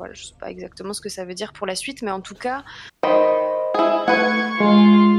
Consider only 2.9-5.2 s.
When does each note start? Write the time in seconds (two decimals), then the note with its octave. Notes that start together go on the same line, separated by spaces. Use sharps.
3.03 D#3 C5 D#5 B5
3.74 E4 G#4
4.08 A3 B4 F#5 C#6 G#6
4.60 G#3 F4